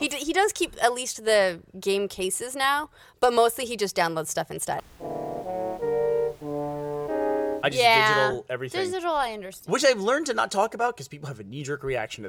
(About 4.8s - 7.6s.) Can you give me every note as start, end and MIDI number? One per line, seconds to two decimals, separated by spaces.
5.01 5.43 47
5.01 5.43 50
5.01 5.43 52
5.01 5.43 55
5.01 5.43 58
5.01 5.43 59
5.44 5.74 45
5.44 5.74 54
5.80 6.29 50
5.80 6.29 55
5.80 6.29 70
6.41 7.05 50
7.09 7.56 61
7.09 7.56 63
7.09 7.56 67
7.09 7.56 68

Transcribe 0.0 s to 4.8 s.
he d- he does keep at least the game cases now, but mostly he just downloads stuff instead.